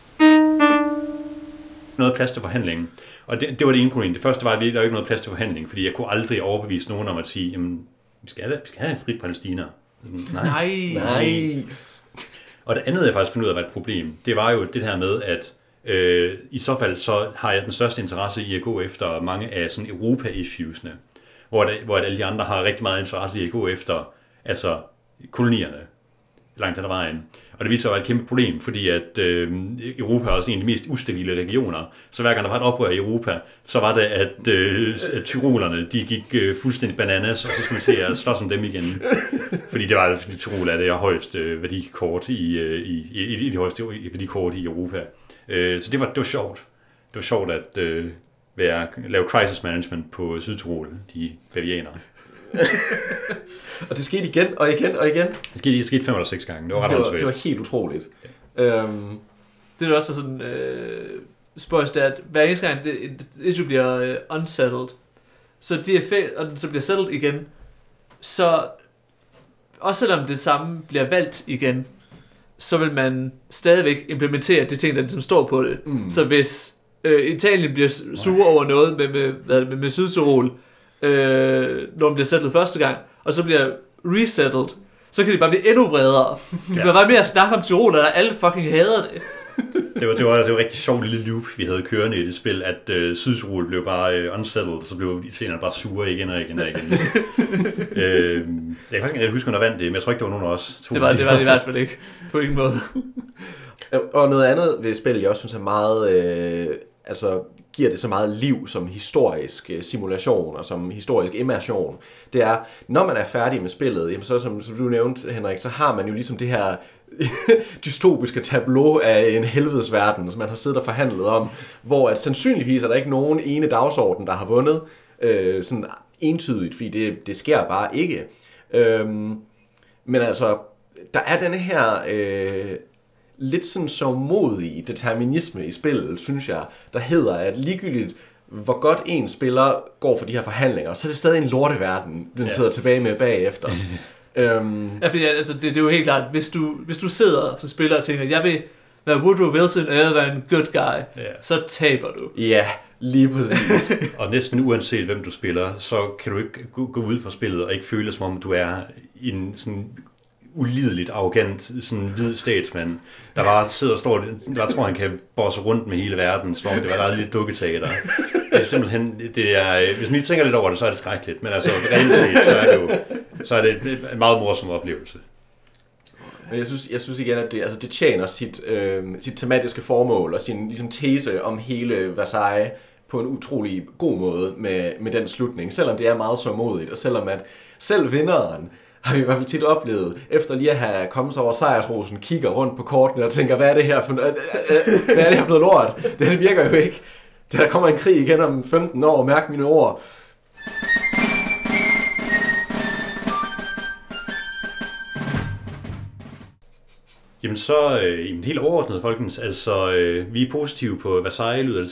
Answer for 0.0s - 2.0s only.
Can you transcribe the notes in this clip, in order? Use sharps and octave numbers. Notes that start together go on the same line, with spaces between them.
D#4
D4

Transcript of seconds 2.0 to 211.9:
noget plads til forhandling. Og det, det var det ene problem. Det første var, at der var ikke noget plads til forhandling, fordi jeg kunne aldrig overbevise nogen om at sige, jamen, vi skal have, vi skal have frit Palæstina. Nej. Nej. Nej. Og det andet, jeg faktisk fandt ud af var et problem, det var jo det her med, at øh, i så fald så har jeg den største interesse i at gå efter mange af sådan Europa-issuesne, hvor, det, hvor alle de andre har rigtig meget interesse i at gå efter altså kolonierne langt hen ad vejen. Og det viser sig at være et kæmpe problem, fordi at øh, Europa er også en af de mest ustabile regioner. Så hver gang der var et oprør i Europa, så var det, at, øh, at tyrolerne de gik øh, fuldstændig bananas, og så skulle vi se at slås om dem igen. Fordi det var altså, fordi Tyrol er det højeste øh, værdikort i, øh, i, i, i, i de højeste værdikort i Europa. Øh, så det var, det var sjovt. Det var sjovt at øh, være, lave crisis management på Sydtyrol, de bavianere. Og det skete igen og igen og igen. Det skete, det skete fem eller seks gange. Det var ret Det var, det var helt utroligt. Øhm, Det er også sådan, øh, spørgsmål, det er, at hver eneste gang det, et issue bliver øh, unsettled, så de er fæ- og den så bliver settled igen, så også selvom det samme bliver valgt igen, så vil man stadigvæk implementere de ting, der ligesom står på det. Mm. Så hvis øh, Italien bliver sure over noget med, med, hvad, det, med, med Sydtyrol, øh, når den bliver settled første gang, og så bliver resettled, så kan de bare blive endnu vredere. De Ja. bliver bare mere at snakke om Tyrol, og alle fucking hader det. Det var, det var, det var et rigtig sjovt lille loop, vi havde kørende i det spil, at øh, Sydtyrol blev bare øh, unsettled, så blev italienerne bare sure igen og igen og igen. øh, jeg kan faktisk ikke huske, der vandt det, men jeg tror ikke, det var nogen af os. to. Det var det, var det i hvert fald ikke. På ingen måde. Og noget andet ved spillet, jeg også synes er meget... Øh, altså giver det så meget liv som historisk øh, simulation og som historisk immersion, det er, når man er færdig med spillet, jamen så som, som du nævnte, Henrik, så har man jo ligesom det her dystopiske tableau af en helvedes verden, som man har siddet og forhandlet om, hvor at sandsynligvis er der ikke nogen ene dagsorden, der har vundet øh, sådan entydigt, fordi det, det sker bare ikke. Øhm, men altså, der er denne her øh, lidt sådan så modig determinisme i spillet, synes jeg, der hedder, at ligegyldigt hvor godt en spiller går for de her forhandlinger, så er det stadig en lorteverden, den ja. sidder tilbage med bagefter. øhm. Ja, fordi, altså, det, det er jo helt klart, hvis du, hvis du sidder som spiller og tænker, jeg vil være Woodrow Wilson, og jeg vil være en good guy, ja. så taber du. Ja, lige præcis. og næsten uanset hvem du spiller, så kan du ikke gå, gå ud fra spillet og ikke føle som om du er i en sådan ulideligt arrogant sådan hvid statsmand, der bare sidder og står, der tror han kan bosse rundt med hele verden, som om det var et lille dukketeater. Det er simpelthen, det er, hvis man tænker lidt over det, så er det skrækkeligt, men altså rent set, så er det jo så er det en meget morsom oplevelse. Men jeg synes, jeg synes igen, at det, altså det tjener sit, øh, sit tematiske formål og sin ligesom, tese om hele Versailles på en utrolig god måde med, med den slutning, selvom det er meget så modigt, og selvom at selv vinderen har vi i hvert fald tit oplevet, efter lige at have kommet sig over sejrsrosen, kigger rundt på kortene og tænker, hvad er det her for, øh, øh, øh, hvad er det her for noget lort? Det, det virker jo ikke. Der kommer en krig igen om 15 år, mærk mine ord. Jamen så, øh, helt overordnet, folkens, altså øh, vi er positive på Versailles, lyder det